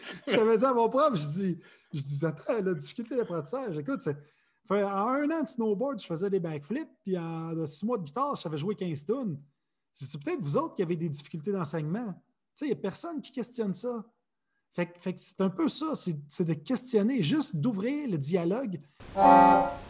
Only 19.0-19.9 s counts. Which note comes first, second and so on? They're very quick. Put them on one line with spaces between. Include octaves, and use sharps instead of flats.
G3 F3 C#4